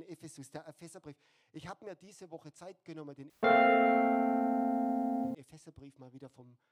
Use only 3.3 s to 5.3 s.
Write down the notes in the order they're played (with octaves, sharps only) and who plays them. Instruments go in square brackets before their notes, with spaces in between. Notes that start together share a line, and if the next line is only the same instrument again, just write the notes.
[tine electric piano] A3 A#3 C4 F5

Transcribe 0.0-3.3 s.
Ephesus, der Epheserbrief. Ich habe mir diese Woche Zeit genommen, den